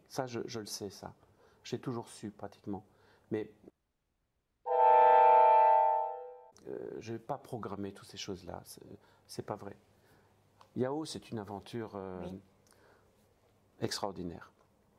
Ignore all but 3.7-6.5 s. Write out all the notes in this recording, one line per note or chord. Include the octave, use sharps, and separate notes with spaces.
A#4 B4 D#5 E5 G5 A5